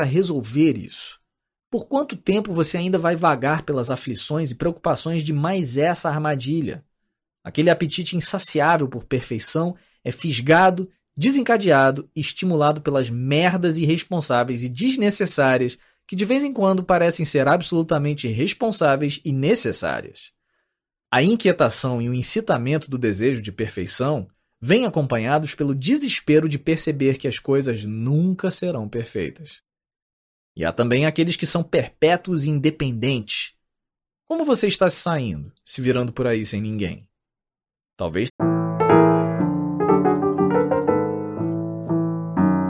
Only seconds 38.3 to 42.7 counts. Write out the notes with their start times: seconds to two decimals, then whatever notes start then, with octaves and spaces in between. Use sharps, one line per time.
38.40 A2 E3
38.80 A4
38.89 A2 E3 G#4 A#4
39.39 F2 D3
39.80 G#4
39.88 F#2 D3 G4 A4
40.05 F#4 G#4
40.22 G4
40.38 F#2 D3 G4
40.50 A#4
40.54 A4 B4
40.71 A#4 C5
40.88 G#2 D#3 A4 B4
41.37 A2 E3
41.87 A2 E3
42.37 F#2 D#3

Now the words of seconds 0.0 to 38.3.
resolver isso? Por quanto tempo você ainda vai vagar pelas aflições e preocupações de mais essa armadilha? Aquele apetite insaciável por perfeição é fisgado, desencadeado e estimulado pelas merdas irresponsáveis e desnecessárias que de vez em quando parecem ser absolutamente responsáveis e necessárias. A inquietação e o incitamento do desejo de perfeição vêm acompanhados pelo desespero de perceber que as coisas nunca serão perfeitas. E há também aqueles que são perpétuos e independentes. Como você está se saindo, se virando por aí sem ninguém? Talvez